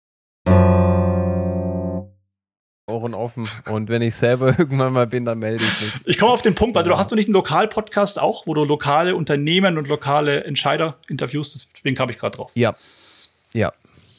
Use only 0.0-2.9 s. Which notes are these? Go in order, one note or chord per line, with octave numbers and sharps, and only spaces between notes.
F#2 F3